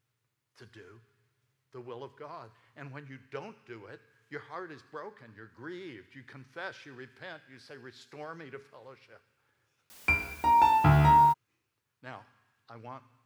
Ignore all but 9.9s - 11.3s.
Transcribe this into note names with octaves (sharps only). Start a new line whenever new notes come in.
D7
A#5
A5
D2
A#5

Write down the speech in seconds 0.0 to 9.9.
to do the will of God. And when you don't do it, your heart is broken, you're grieved, you confess, you repent, you say, Restore me to fellowship.